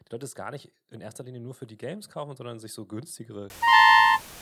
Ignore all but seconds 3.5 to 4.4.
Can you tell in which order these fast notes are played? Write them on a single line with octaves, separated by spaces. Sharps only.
A#5 C6 A5